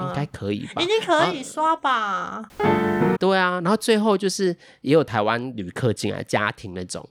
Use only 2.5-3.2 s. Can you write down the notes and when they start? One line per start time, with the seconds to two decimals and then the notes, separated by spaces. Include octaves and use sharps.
2.60 G#4
2.63 G2 D3 F3 A3 A4
3.00 B2 F#3 A#3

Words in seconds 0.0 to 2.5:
应该可以吧？已经可以刷吧？